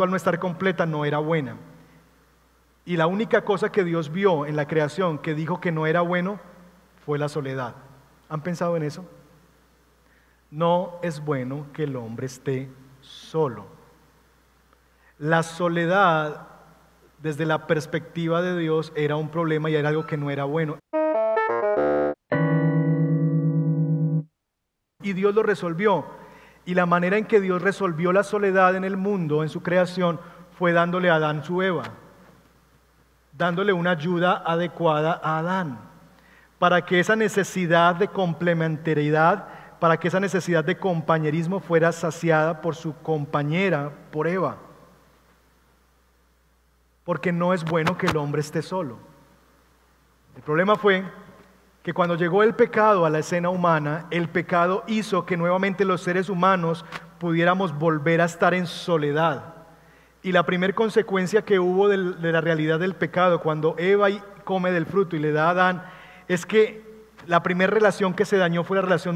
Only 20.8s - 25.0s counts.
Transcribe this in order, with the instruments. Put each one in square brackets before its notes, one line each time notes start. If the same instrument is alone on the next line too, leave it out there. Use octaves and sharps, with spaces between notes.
[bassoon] D#4
A3
A4
A#2
G#3
D2
[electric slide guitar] D#3 E3 C#4 B4 D5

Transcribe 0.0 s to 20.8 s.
al no estar completa no era buena. Y la única cosa que Dios vio en la creación que dijo que no era bueno fue la soledad. ¿Han pensado en eso? No es bueno que el hombre esté solo. La soledad, desde la perspectiva de Dios, era un problema y era algo que no era bueno.